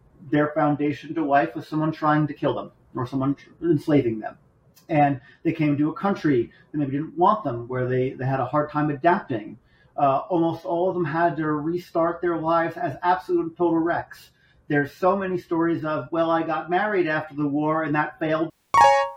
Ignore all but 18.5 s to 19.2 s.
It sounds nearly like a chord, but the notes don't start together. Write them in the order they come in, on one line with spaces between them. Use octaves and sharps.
C#6 A#5 G#5 C#5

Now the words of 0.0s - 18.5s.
their foundation to life was someone trying to kill them or someone enslaving them. And they came to a country that maybe didn't want them, where they, they had a hard time adapting. Uh, almost all of them had to restart their lives as absolute total wrecks. There's so many stories of, well, I got married after the war and that failed